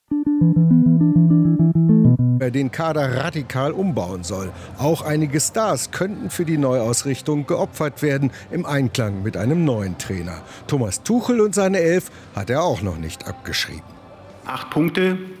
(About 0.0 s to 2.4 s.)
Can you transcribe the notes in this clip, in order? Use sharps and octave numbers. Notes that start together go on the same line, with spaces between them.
D4
D4
E3
E3
B3
E3
D4
E3
D4
E3
E3
E3
A3
B2
B2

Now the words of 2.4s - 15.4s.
er den Kader radikal umbauen soll. Auch einige Stars könnten für die Neuausrichtung geopfert werden im Einklang mit einem neuen Trainer. Thomas Tuchel und seine Elf hat er auch noch nicht abgeschrieben. Acht Punkte